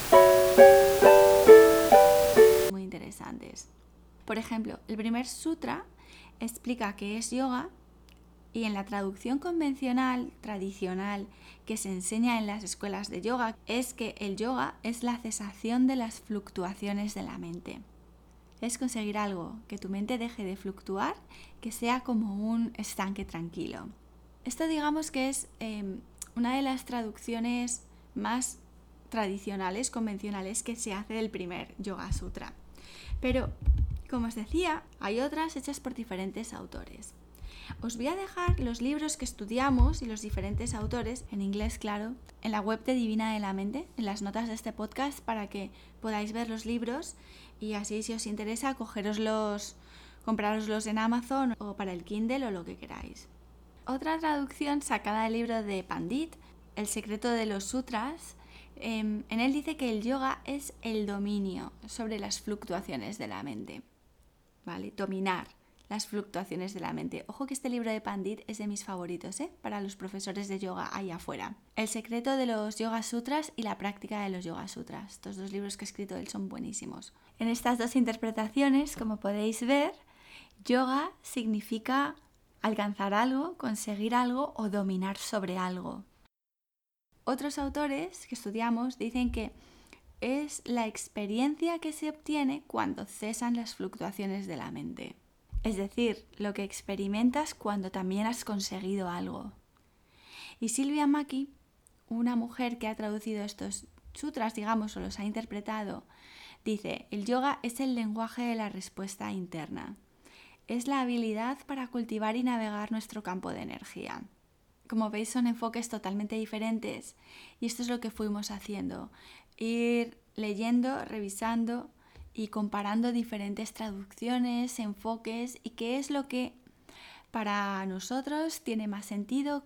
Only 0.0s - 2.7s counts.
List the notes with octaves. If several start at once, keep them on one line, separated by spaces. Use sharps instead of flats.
F#4 C#5 E5 B5
G4 C#5 G5
G4 B4 D5 A5
E4 A4 D5
B4 D5 G5
F#4 A4 D5